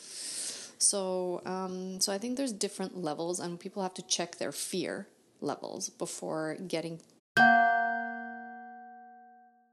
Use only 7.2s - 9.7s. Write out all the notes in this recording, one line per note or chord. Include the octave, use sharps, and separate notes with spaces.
A#3 F#5 G6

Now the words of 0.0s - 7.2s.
So um, so i think there's different levels and people have to check their fear levels before getting